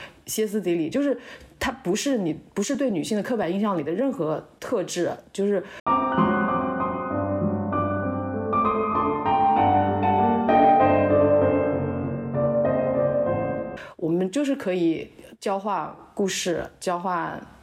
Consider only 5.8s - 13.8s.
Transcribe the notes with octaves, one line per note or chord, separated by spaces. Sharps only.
C4 A#5 D6
F#6
F#3 C6 D#6
C4 D6 F#6
C4 C6 D#6
G2
F#3
G2 D6 F#6
C4
A3
D6
A3 C6 D#6
D6
D3 A5 C6
A3 G5 A#5
G2 F#5 A5
G3
F#5 A5
A#3
D3 D#5 G5
G2 C5 D#5
D3 D5
F#2 C5
F#1
F#1
F#1 D5
C4 C5 D#5
C5
F#1 D5
A1 C5